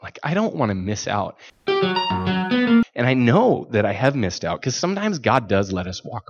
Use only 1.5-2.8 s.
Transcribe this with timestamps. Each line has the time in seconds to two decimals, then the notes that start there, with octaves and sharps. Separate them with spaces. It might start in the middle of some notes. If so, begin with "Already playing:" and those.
1.68 G4
1.82 F#3
1.96 A#5
2.10 F#2
2.27 F#3
2.51 B3
2.67 A#3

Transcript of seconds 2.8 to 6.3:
And I know that I have missed out because sometimes God does let us walk